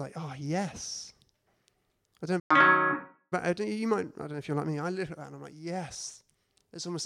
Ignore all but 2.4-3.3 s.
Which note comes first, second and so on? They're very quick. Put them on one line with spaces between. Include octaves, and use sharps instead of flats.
D#3 C#4 F#3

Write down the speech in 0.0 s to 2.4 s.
like, oh, yes. I don't